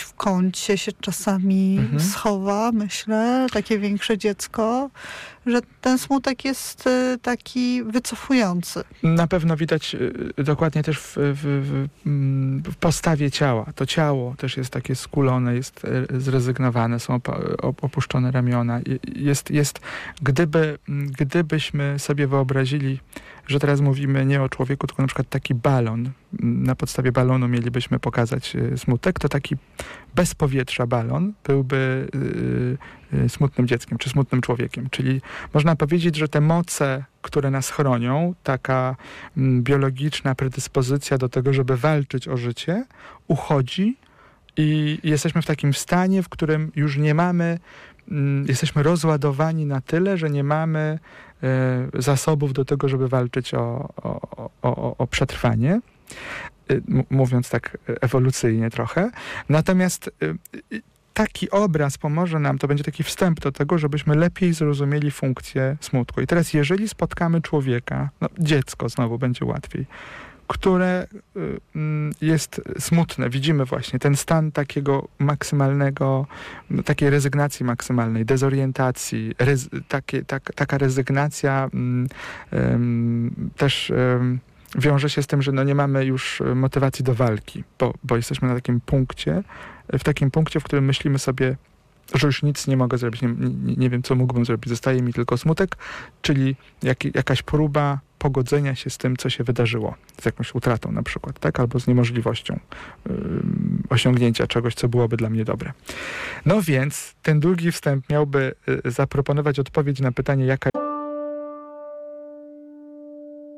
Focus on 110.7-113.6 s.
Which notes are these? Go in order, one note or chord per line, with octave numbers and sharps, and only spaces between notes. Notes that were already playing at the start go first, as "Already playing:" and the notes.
D4 D5 A5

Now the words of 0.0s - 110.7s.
w kącie się czasami Mhm. schowa, myślę, takie większe dziecko, że ten smutek jest e, taki wycofujący. Na pewno widać y, dokładnie też w, w, w, mm, w postawie ciała. To ciało też jest takie skulone, jest e, zrezygnowane, są opuszczone ramiona. Jest, jest gdyby, mm, gdybyśmy sobie wyobrazili, że teraz mówimy nie o człowieku, tylko na przykład taki balon. Na podstawie balonu mielibyśmy pokazać y, smutek, to taki bez powietrza balon byłby y, y, smutnym dzieckiem, czy smutnym człowiekiem. Czyli można powiedzieć, że te moce, które nas chronią, taka mm, biologiczna predyspozycja do tego, żeby walczyć o życie, uchodzi i jesteśmy w takim stanie, w którym już nie mamy, mm, jesteśmy rozładowani na tyle, że nie mamy zasobów do tego, żeby walczyć o, o, o, o, przetrwanie. Y, Mówiąc tak ewolucyjnie trochę. Natomiast y, y, taki obraz pomoże nam, to będzie taki wstęp do tego, żebyśmy lepiej zrozumieli funkcję smutku. I teraz, jeżeli spotkamy człowieka, no, dziecko znowu będzie łatwiej, które y, mm, jest smutne, widzimy właśnie ten stan takiego maksymalnego, takiej rezygnacji maksymalnej, dezorientacji, rez, takie, tak, taka rezygnacja mm, też wiąże się z tym, że no nie mamy już e, motywacji do walki, bo, bo jesteśmy na takim punkcie, w takim punkcie, w którym myślimy sobie, że już nic nie mogę zrobić, nie, nie, nie wiem, co mógłbym zrobić, zostaje mi tylko smutek, czyli jak, jakaś próba pogodzenia się z tym, co się wydarzyło, z jakąś utratą na przykład, tak, albo z niemożliwością osiągnięcia czegoś, co byłoby dla mnie dobre. No więc ten długi wstęp miałby y, zaproponować odpowiedź na pytanie, jaka